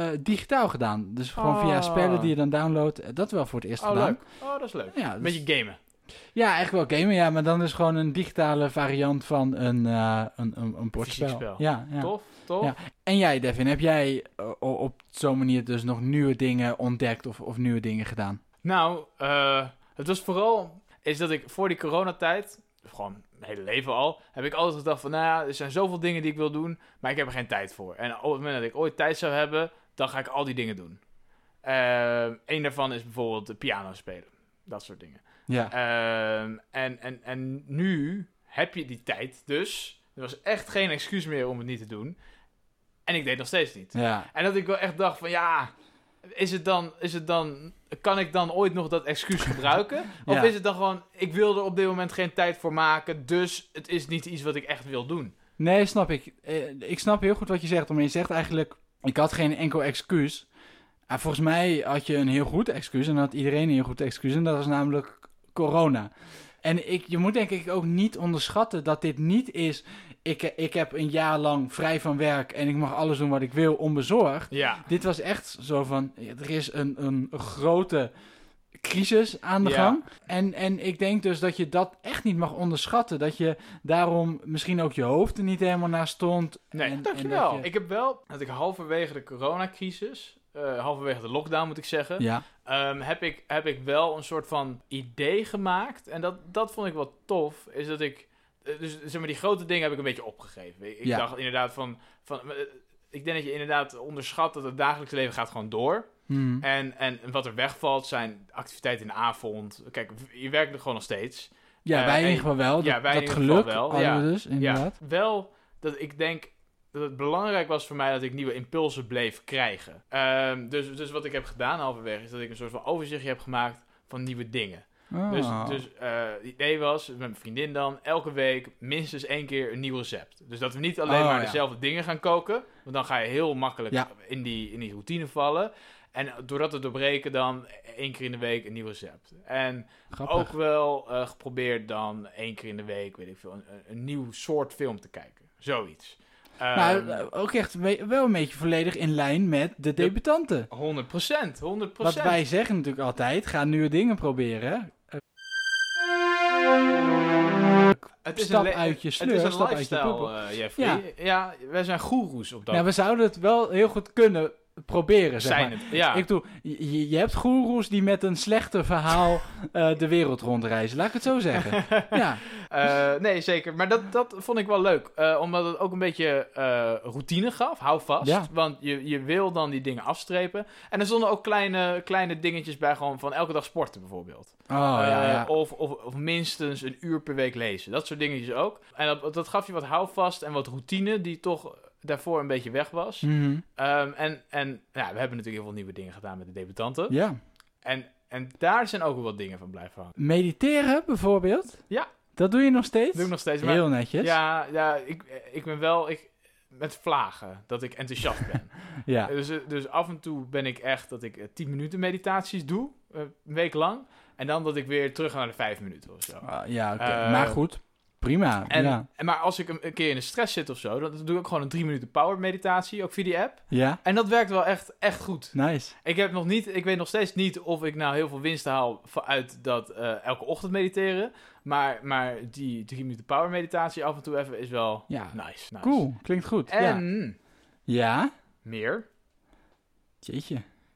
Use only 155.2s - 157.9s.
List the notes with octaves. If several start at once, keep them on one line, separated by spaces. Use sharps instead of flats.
G6
F4
C4
E3
G3